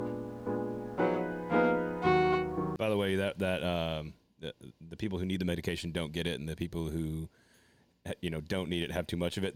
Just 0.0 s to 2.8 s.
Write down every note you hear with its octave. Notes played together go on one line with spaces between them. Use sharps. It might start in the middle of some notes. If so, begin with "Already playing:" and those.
Already playing: A#2 G#3 B3 D4
A#2 G#3 B3 D4
F3 F#3 B3 D#4 G#4 B4
F3 A#3 B3 D#4 G#4 B4
D#2 D#3 F#3 F#4
D#3 F#3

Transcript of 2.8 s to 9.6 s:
By the way, that that um, the, the people who need the medication don't get it, and the people who you know don't need it have too much of it.